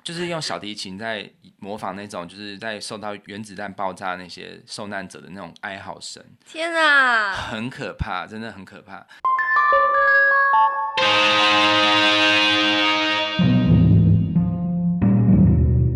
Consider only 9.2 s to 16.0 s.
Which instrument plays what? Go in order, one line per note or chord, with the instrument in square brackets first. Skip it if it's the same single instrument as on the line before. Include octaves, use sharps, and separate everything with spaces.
[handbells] C6
A6
D6
C#5
G#6
G#6
C#6
A5
[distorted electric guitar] D#4 C5
[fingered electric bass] B2 F3 F#3
G1 D2 G#2 E3
F3
A#2 G3 A#3 C#4
C#2 G#2 D#3 F#3
D#2 B2